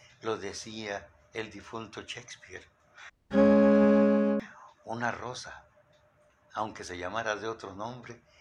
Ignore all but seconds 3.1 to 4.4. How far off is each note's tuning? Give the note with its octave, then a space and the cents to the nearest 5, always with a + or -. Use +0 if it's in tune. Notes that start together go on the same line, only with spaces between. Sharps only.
G#3 +15 C#4 +0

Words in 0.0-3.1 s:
lo decía el difunto Shakespeare,